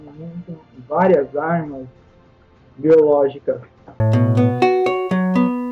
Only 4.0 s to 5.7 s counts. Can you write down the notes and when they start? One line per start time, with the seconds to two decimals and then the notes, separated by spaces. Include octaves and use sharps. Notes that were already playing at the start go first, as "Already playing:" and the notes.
Already playing: A2
4.13 B2
4.37 B3
4.62 F#4
4.86 C#5
5.11 F#3
5.35 B3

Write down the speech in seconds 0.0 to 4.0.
muito, várias armas biológicas.